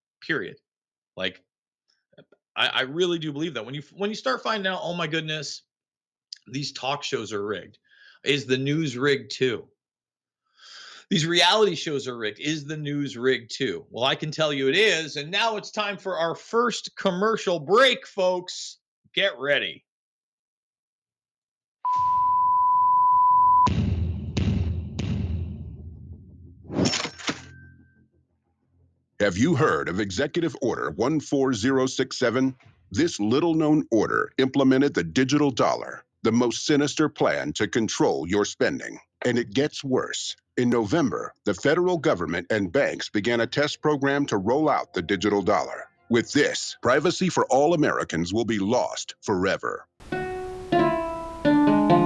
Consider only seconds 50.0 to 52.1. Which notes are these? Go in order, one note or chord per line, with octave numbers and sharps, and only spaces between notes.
F#4
F4
E4
D4
G#3
F3